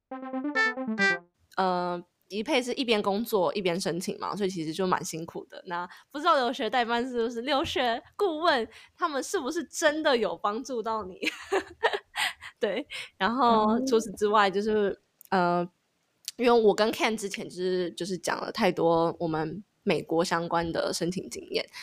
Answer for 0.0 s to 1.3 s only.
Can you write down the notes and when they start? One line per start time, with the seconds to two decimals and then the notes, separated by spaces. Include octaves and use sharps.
0.11 C4
0.22 C4
0.33 C4
0.44 D4
0.55 C4 A4
0.66 B3
0.77 C4
0.87 A3
0.99 G3 G4
1.10 F3